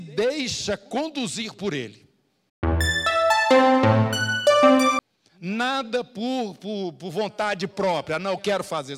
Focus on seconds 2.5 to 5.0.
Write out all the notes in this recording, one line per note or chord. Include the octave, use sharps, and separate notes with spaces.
E2
A6
E5
A5
C4
A2
F#6
D5
C4
D6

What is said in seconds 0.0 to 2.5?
deixa conduzir por ele.